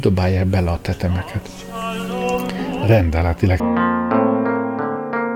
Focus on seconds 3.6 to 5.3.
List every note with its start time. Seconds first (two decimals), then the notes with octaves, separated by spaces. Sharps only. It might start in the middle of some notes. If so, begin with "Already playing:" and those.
Already playing: F2 A#3
3.77 F3
4.11 A2 C4
4.46 A#3
4.79 D3
5.13 A#3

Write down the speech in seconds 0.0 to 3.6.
dobálják bele a tetemeket. Rendeletileg